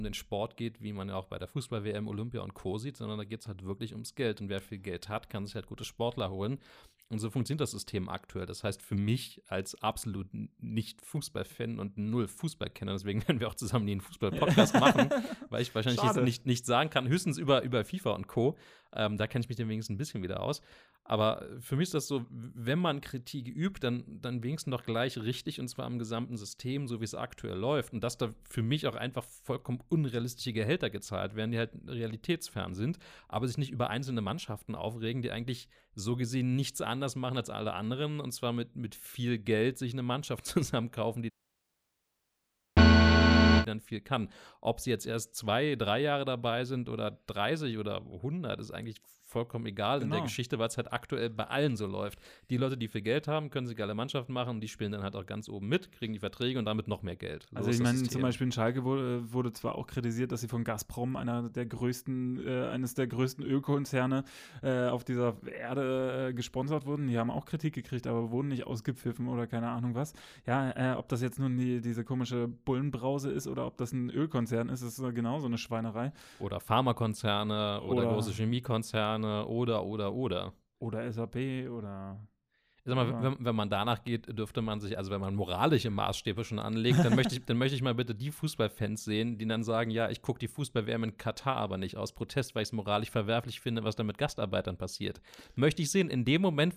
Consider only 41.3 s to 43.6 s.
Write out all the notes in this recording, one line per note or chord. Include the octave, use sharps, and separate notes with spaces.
E2 A3 F#6